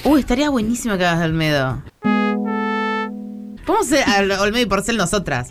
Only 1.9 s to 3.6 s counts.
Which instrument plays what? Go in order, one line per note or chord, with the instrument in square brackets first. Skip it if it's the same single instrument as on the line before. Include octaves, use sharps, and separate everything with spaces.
[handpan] G#3 B3 [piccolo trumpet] G#4
[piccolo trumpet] A4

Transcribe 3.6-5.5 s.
Podemos ser Olmedo y Porcel nosotras.